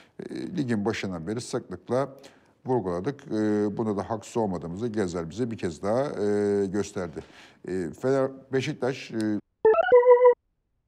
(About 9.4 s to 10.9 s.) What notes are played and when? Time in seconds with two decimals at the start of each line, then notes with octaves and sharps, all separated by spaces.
9.65 A4
9.74 E5
9.83 F#5
9.92 B4